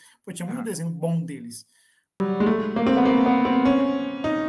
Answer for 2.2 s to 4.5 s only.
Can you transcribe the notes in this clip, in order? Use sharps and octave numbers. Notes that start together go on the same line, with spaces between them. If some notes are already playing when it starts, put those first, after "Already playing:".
Already playing: F#3 G3
G#3
A3
A#3
C4
B3
A#3
B3
C4
C#4
D#4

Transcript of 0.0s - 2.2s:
pô, tinha muito ah. desenho bom deles.